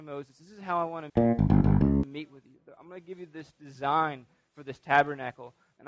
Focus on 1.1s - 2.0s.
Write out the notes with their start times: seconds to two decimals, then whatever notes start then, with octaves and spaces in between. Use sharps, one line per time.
1.17 A#2
1.39 G#1
1.50 G1
1.64 G1
1.81 C#2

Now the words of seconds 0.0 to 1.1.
to Moses, This is how I want to